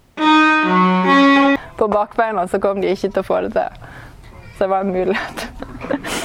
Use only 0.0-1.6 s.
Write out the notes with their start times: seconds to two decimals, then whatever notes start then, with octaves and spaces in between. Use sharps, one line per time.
0.19 D#4
0.65 F#3
1.06 C#4